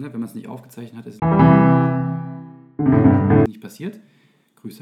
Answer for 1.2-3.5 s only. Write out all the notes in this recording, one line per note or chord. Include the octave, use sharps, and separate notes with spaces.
E3
G3
C3 E3
D3
C3
A2 D3
G2 C3
A2 D3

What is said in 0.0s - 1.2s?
ne, wenn man es nicht aufgezeichnet hat, ist es